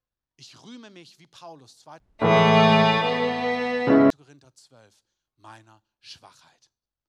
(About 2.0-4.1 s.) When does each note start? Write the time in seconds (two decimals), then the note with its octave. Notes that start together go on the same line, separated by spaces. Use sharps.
2.21 A2 E3 G#3 A3
3.04 B3
3.87 C#3 G#3 C#4 E4